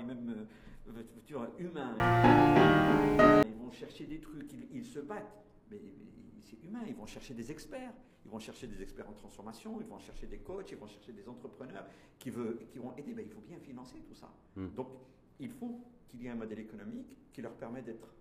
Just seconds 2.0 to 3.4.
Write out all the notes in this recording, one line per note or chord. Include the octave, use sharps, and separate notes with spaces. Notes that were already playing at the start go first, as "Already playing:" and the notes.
Already playing: A#2 F3 A#3
D3 F3 A#3 G#5
D#3 G3 A#3
D3 G#3
D3 G#3 D#5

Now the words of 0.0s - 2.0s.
même euh, humain.